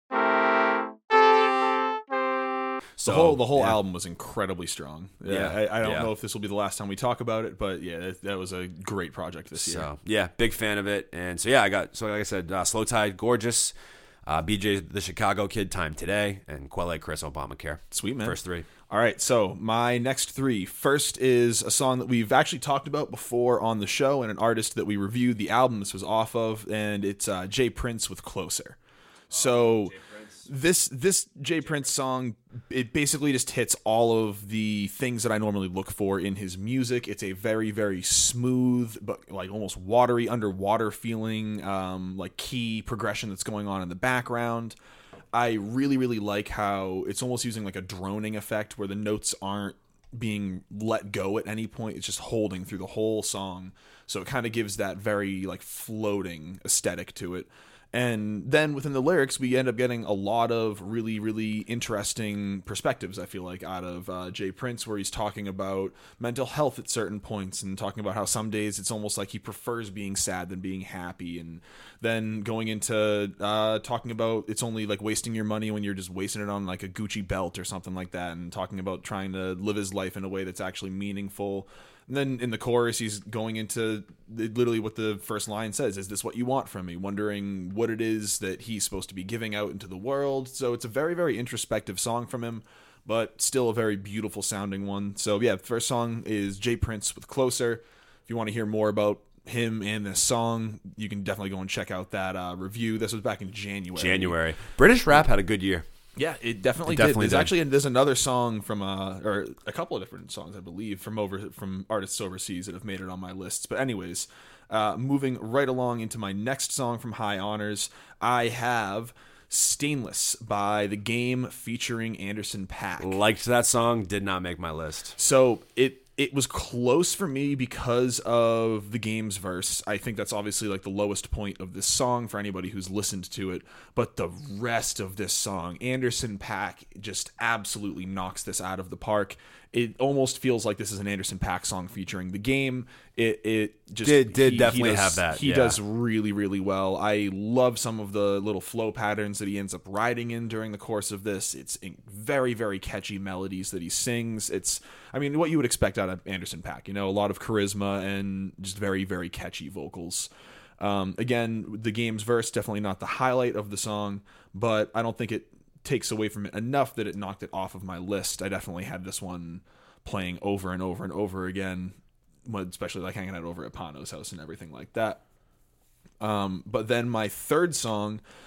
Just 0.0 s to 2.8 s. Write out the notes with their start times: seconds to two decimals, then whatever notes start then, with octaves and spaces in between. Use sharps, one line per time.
0.11 A3 C4 E4 G4 A#4
1.11 C4 G4 A4
1.60 A4
2.10 C4 G4 C5